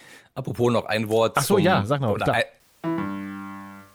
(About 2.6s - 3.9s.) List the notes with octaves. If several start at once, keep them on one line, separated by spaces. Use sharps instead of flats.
E3
G2